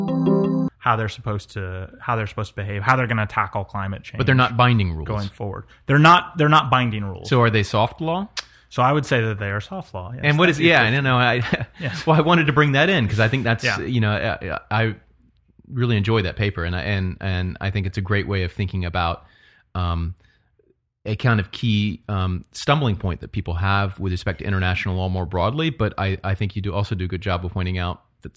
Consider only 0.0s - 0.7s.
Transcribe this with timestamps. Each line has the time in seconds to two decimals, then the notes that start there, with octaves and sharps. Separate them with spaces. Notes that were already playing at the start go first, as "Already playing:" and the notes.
Already playing: E3 G3
0.08 C4
0.26 G3 C4
0.44 C4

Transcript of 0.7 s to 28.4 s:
how they're supposed to how they're supposed to behave, how they're going to tackle climate change. But they're not binding rules. going forward. They're not they're not binding rules. So, are they soft law? So I would say that they are soft law. yes. And what is yeah? I don't know. I well, I wanted to bring that in because I think that's Yeah. you know I, I really enjoy that paper and I, and and I think it's a great way of thinking about um, a kind of key um, stumbling point that people have with respect to international law more broadly. But I, I think you do also do a good job of pointing out that